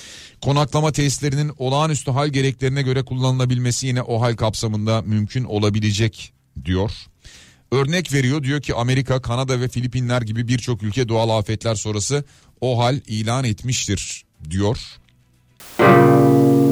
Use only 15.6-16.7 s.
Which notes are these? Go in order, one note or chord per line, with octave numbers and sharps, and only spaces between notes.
A#2 C#3 G3